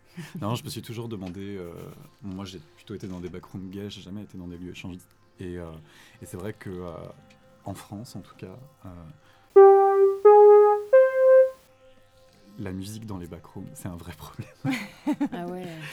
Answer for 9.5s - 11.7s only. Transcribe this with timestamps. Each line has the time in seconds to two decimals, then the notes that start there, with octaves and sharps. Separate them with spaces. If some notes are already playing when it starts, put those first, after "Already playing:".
9.56 G4
10.25 G#4
10.93 C5